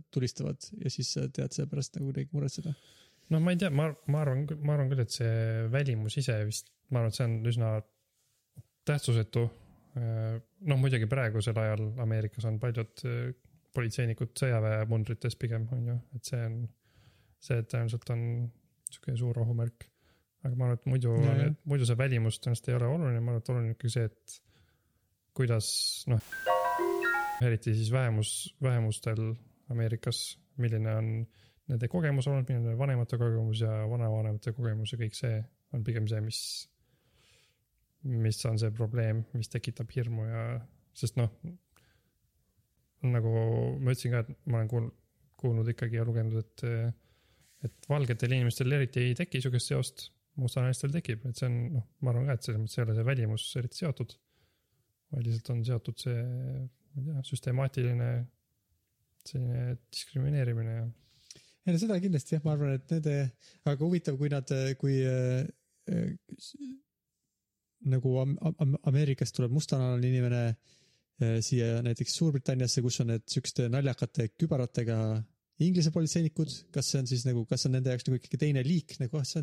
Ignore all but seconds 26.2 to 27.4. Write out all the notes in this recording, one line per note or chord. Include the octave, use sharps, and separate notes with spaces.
G6
C5 D#5 F5 A#5 C#6
F5 B5 G6
F4 G4
F6 G#6 A#6 E7
G#5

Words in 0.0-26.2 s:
tulistavad ja siis tead selle pärast nagu kuidagi muretseda. no ma ei tea, ma, ma arvan, ma arvan küll, et see välimus ise vist, ma arvan, et see on üsna tähtsusetu. noh, muidugi praegusel ajal Ameerikas on paljud politseinikud sõjaväemundrites pigem on ju, et see on, see tõenäoliselt on sihuke suur ohumärk. aga ma arvan, et muidu ja., muidu see välimus tõenäoliselt ei ole oluline, ma arvan, et oluline on ikkagi see, et kuidas noh,